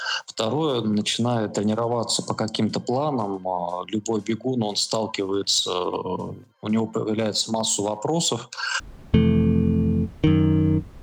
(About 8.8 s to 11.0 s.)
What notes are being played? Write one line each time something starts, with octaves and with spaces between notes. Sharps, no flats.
F2 C3 E3 A3
F#2 D#3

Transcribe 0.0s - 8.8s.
Второе, начиная тренироваться по каким-то планам, а, любой бегун, он сталкивается, у него появляется массу вопросов,